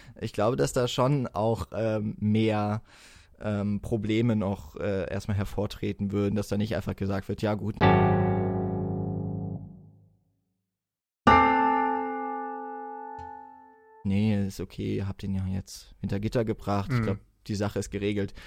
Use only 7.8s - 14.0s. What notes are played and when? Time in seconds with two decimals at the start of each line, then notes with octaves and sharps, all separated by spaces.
7.81 G#1 F#2 C#4 F#4 G4 A5
11.27 C4 A4 G#5 D6 F#6 C7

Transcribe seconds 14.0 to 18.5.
nee, ist okay, ihr habt ihn ja jetzt hinter Gitter gebracht, ich Mhm. glaube, die Sache ist geregelt.